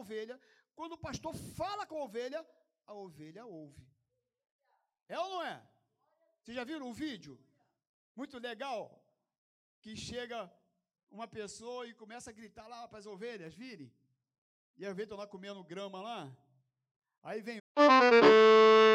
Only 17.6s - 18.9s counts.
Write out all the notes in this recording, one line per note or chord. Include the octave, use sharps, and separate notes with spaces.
D4
C4
B3
A#3
D3 F#3 A3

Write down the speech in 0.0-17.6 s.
ovelha, quando o pastor fala com a ovelha, a ovelha ouve. É ou não é? Vocês já viram o vídeo? Muito legal. Que chega uma pessoa e começa a gritar lá para as ovelhas virem. E as ovelhas estão lá comendo grama lá. Aí vem